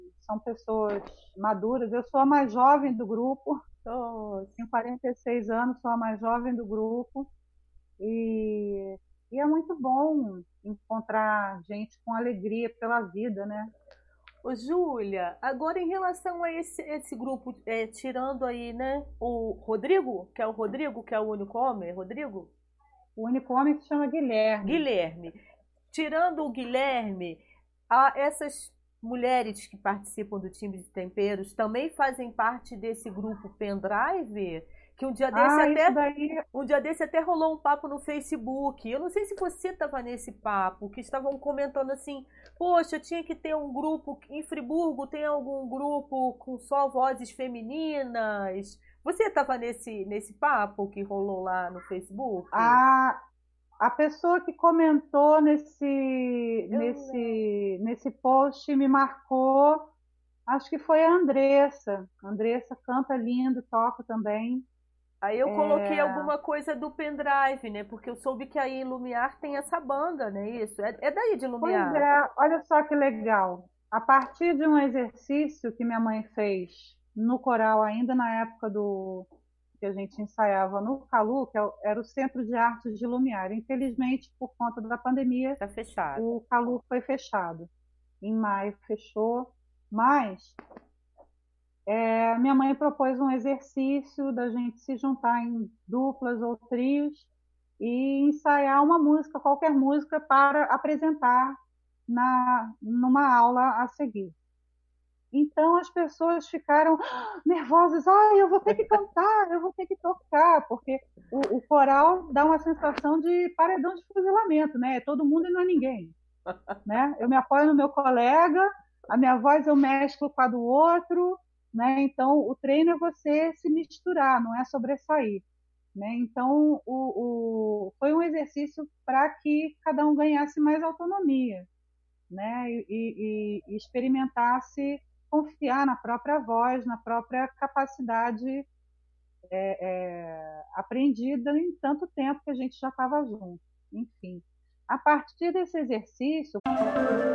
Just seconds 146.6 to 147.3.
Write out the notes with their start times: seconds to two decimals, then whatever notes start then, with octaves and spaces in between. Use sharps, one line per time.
146.66 C4 F5
146.75 E5
146.81 A3 D5
146.96 C4 C5
147.07 A3 A#4
147.17 D5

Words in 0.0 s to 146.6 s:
são pessoas maduras. Eu sou a mais jovem do grupo, oh. tenho 46 anos, sou a mais jovem do grupo. E, e é muito bom encontrar gente com alegria pela vida, né? Ô, Júlia, agora em relação a esse, esse grupo, é, tirando aí, né, o Rodrigo, que é o Rodrigo, que é o único homem, Rodrigo? O único homem se chama Guilherme. Guilherme. Tirando o Guilherme, há essas mulheres que participam do time de temperos também fazem parte desse grupo Pendrive? Que um dia desse ah, até daí... um dia desse até rolou um papo no Facebook. Eu não sei se você estava nesse papo, que estavam comentando assim: "Poxa, tinha que ter um grupo em Friburgo, tem algum grupo com só vozes femininas?" Você estava nesse nesse papo que rolou lá no Facebook? Ah, a pessoa que comentou nesse, nesse, nesse post me marcou, acho que foi a Andressa. A Andressa canta lindo, toca também. Aí eu coloquei é... alguma coisa do pendrive, né? Porque eu soube que aí em Lumiar tem essa banda, né? Isso. É, é daí de Lumiar. Pois é, olha só que legal. A partir de um exercício que minha mãe fez no coral, ainda na época do, que a gente ensaiava no Calu, que é era o Centro de Artes de Lumiar. Infelizmente, por conta da pandemia, tá fechado. o Calu foi fechado. Em maio fechou, mas é, minha mãe propôs um exercício da gente se juntar em duplas ou trios e ensaiar uma música, qualquer música, para apresentar na, numa aula a seguir. Então as pessoas ficaram nervosas, ah, eu vou ter que cantar, eu vou ter que tocar, porque o, o, coral dá uma sensação de paredão de fuzilamento, né? Todo mundo e não é ninguém. né? Eu me apoio no meu colega, a minha voz eu mesclo com a do outro, né? Então o treino é você se misturar, não é sobressair. Né? Então o, o foi um exercício para que cada um ganhasse mais autonomia, né? e, e, e experimentasse confiar na própria voz, na própria capacidade é, é, aprendida em tanto tempo que a gente já estava junto. Enfim, a partir desse exercício